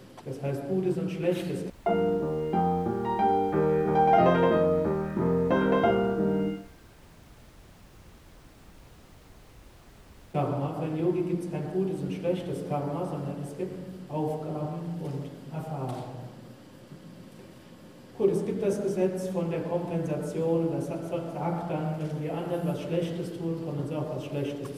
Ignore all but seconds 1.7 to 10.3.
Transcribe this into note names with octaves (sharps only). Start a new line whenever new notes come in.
G2 F3 A#3 F5
D#2 D#3 A#3
F2 F3 A#3 G5
A#2 G3 A#3
A#5
G2 G3 A#3 G5
D#2 D#3 G3 A#3
D#2 D#3 G3 A#3
G5
G5
F5
F2 C3 F3 D#5
C5
A#4
C5
F2 D#3 A#3 D#5
D#2 D#3 G3
F2 C3 F3 A#3
C2 C3 D#3 G3 C5
A#4
C5
C2 A#2 G3 A#3 F5
G2 D#3 G3 A#3